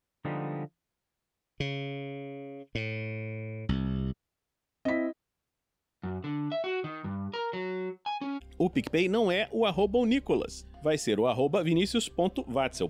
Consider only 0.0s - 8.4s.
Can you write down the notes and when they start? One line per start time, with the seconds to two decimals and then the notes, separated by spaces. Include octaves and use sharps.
0.25 D3 F3 G3 G#3 B3 D#4
1.60 C#3
2.75 A2
3.69 C2
4.85 C4 E4 D#5 B6
6.03 F#2
6.24 D3
6.52 E5
6.64 F#4
6.84 D#3
7.04 G2
7.34 A#4
7.53 F#3
8.06 G#5
8.21 C#4